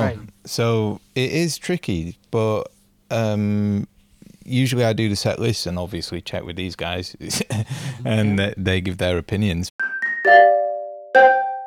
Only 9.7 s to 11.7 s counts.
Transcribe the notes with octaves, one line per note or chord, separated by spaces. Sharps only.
G6
A#6
G4 D5 F5 A6
C5 G5 G6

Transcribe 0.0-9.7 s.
Right. So it is tricky, but um, usually I do the set list and obviously check with these guys, and they, they give their opinions.